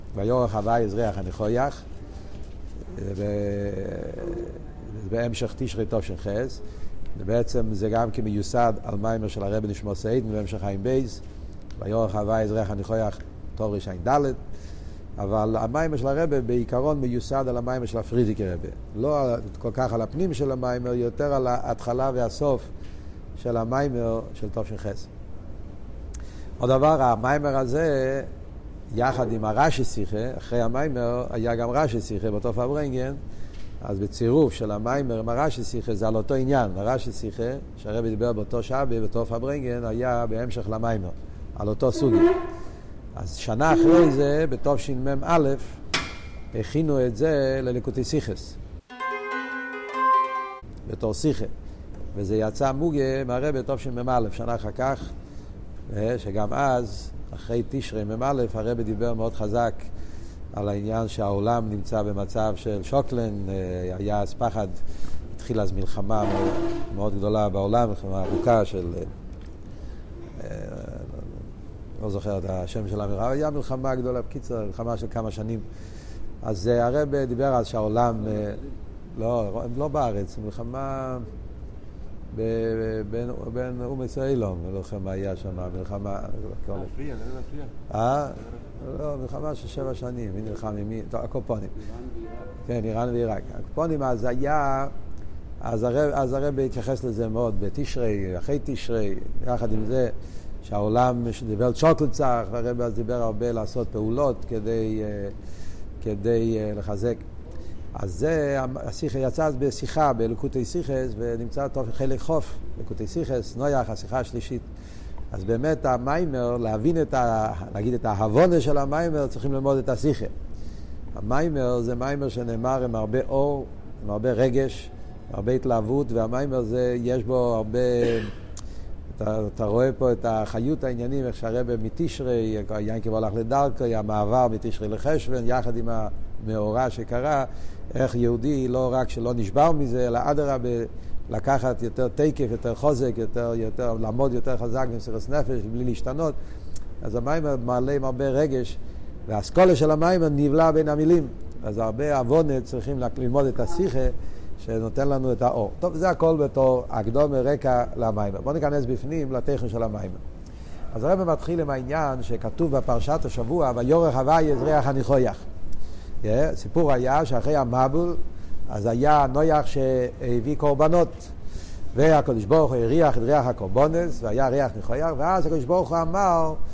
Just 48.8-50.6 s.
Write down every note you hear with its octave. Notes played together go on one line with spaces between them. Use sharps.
B3
C5
G#4
C4 B4
C4
G#4
D5
C4 C5
G4
C5
G4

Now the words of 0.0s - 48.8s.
ויורך הוואי יזרח הנכויח, בהמשך תשרי תוש"ח, ובעצם זה גם כמיוסד על מיימר של הרבי נשמור סעיד בהמשך חיים בייז, ויורך הוואי יזרח הנכויח תער"ד, אבל המאמר של הרבי בעיקרון מיוסד על המאמר של הפריערדיקער רבי. לא כל כך על הפנים של המאמר, יותר על ההתחלה והסוף של המאמר של תש"ח. עוד דבר, המאמר הזה, יחד עם הרש"י שיחה, אחרי המאמר היה גם רש"י שיחה באותו פארברענגען, אז בצירוף של המאמר עם הרש"י שיחה זה על אותו עניין, הרש"י שיחה, שהרבי דיבר באותו שעה, באותו פארברענגען, היה בהמשך למאמר, על אותו סוגי. אז שנה אחרי זה, בתשמ"א, הכינו את זה לליקוטי סיכס,